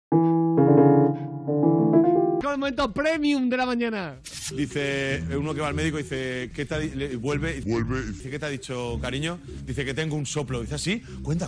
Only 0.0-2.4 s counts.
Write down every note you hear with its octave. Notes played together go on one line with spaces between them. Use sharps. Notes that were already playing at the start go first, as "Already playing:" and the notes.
E3
C#3
D3
C#3
D3
E3
A3
E4
F4
G4